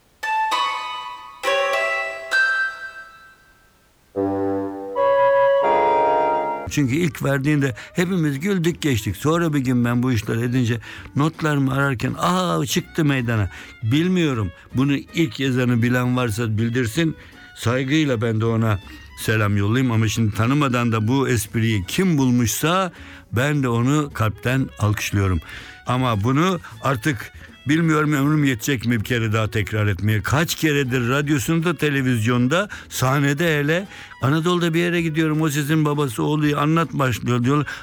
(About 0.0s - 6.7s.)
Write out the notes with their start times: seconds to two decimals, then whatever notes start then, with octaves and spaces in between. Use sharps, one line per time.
0.23 A5
0.51 B5 C#6 D#6
1.43 C4 G4 C5 C#5
1.73 E5
2.31 E6 G6
4.16 G2
4.96 C#5 B5
5.62 C#2 D3 G#3 F5 G5 A#5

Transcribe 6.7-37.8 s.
Çünkü ilk verdiğinde hepimiz güldük geçtik. Sonra bir gün ben bu işler edince notlarımı ararken aa çıktı meydana. Bilmiyorum. Bunu ilk yazanı bilen varsa bildirsin. Saygıyla ben de ona selam yollayayım ama şimdi tanımadan da bu espriyi kim bulmuşsa ben de onu kalpten alkışlıyorum. Ama bunu artık bilmiyorum ömrüm yetecek mi bir kere daha tekrar etmeye. Kaç keredir radyosunda, televizyonda, sahnede hele Anadolu'da bir yere gidiyorum o sizin babası oluyor anlat başlıyor diyorlar.